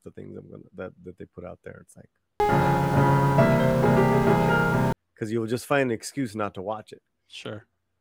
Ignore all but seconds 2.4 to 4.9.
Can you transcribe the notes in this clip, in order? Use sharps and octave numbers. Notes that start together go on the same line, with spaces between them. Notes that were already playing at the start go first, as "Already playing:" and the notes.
Already playing: G#4
G1 F2 C#3
G1 F2 C#3
E2 C3 G3 A#3 E5
C5
E2 C3 G3 A#3 G#4
G4
G#4
E2 C3 G3 A#3 G#4
A#4
C3 G3 A#3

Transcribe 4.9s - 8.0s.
because you'll just find an excuse not to watch it. Sure.